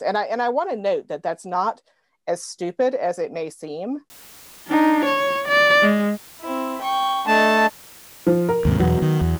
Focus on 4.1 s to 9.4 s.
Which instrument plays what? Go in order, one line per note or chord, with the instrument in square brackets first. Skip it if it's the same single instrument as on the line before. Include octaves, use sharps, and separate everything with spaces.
[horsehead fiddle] D4 D#4
C#5
D5
G#3
[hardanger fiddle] C4 E4
G5 C#6
[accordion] A3 A5 [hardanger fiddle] D4 D#5
[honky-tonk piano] F3
A#4
[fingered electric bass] D#2 G#2 C3
[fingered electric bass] E2 B2 [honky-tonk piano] F#3 B3
[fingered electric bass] D#3
E2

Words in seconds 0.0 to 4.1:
And I and I want to note that that's not as stupid as it may seem.